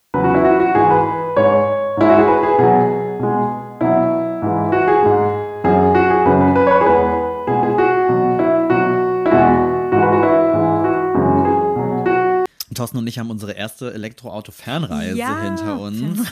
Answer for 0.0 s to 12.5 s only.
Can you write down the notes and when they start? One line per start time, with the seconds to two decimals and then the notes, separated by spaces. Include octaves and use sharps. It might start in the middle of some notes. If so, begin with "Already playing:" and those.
0.14 E2 C#3 F#3 B4
0.24 F#4
0.34 E4
0.45 F#4
0.60 F#4
0.75 G#2 E3 G#3 G#4
0.90 B4
1.36 G#2 G#3 C#5
1.97 G#2 G#3 E4
2.09 F#4
2.19 G#4
2.28 B4
2.43 G#4
2.59 B2 F#3 G#4
3.19 B2 G#3
3.81 B2 F#3 E4
4.42 G#2 E3 G#3
4.72 F#4
4.88 G#4
5.03 G#2 G#3
5.64 F#2 F#3 G#4
5.95 F#4
6.10 G#4
6.25 F#2 C#3 F#3 B4
6.41 B4
6.56 B4
6.67 C#5
6.71 B4
6.81 G#4
6.86 E2 E3 G#3 B4
7.47 B2 G#3 G#4
7.63 G#4
7.78 F#4
8.09 B2 F#3
8.39 E4
8.70 B2 F#3 F#4
9.26 E4
9.31 E2 B2 G#3 F#4
9.92 G#2 E3 G#3 F#4
10.03 B4
10.12 F#4
10.23 E4
10.53 G#2 E3 G#3
10.84 F#4
11.14 F#2 C#3 E3 G#3
11.45 G#4
11.76 B2 F#3
12.06 F#4